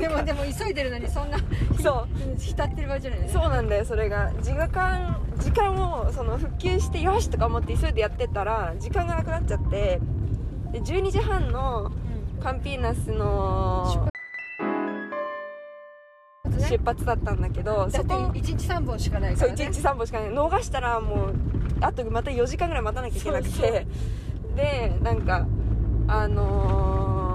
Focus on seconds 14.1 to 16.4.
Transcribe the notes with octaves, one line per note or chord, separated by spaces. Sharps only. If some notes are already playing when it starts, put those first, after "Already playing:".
B6
B6 E7
G#3 C4 D4 E4 F#4 G#4
G#6
D5 C6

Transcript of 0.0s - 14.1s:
でもでも急いでるのにそんなそう。浸ってる場合じゃないよね。そうなんだよそれが。時間時間をその復旧してよしとか思って急いでやってたら時間がなくなっちゃって で12時半のうん。カンピーナスの